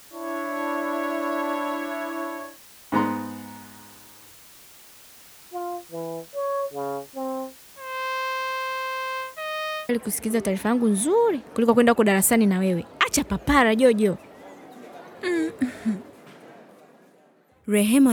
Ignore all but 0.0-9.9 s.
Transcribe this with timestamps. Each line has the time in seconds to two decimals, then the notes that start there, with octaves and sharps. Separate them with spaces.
0.13 D4 E4 C#5
2.92 G#2 B3 A#5 C6
5.52 F4
5.92 E3
6.34 C#5
6.73 C#3
7.15 C4
7.79 C5
9.38 D#5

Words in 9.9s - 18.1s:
ili kusikiliza taarifa yangu nzuri kuliko kwenda huko darasani na wewe. Acha papara Jojo. Rehema